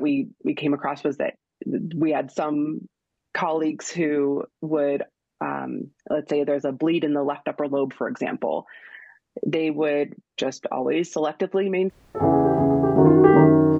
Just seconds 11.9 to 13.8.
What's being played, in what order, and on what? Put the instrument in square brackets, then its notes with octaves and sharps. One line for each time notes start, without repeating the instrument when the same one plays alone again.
[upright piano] A4
E2 C#3 E3 G#4
G#4
G4
E2 C#3 E3 G#4
G#4
G4
F#2 D#3 F#4
F4
F#4
G4
F#2 D#3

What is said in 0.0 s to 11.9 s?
we, we came across was that we had some colleagues who would, um, let's say there's a bleed in the left upper lobe, for example they would just always selectively main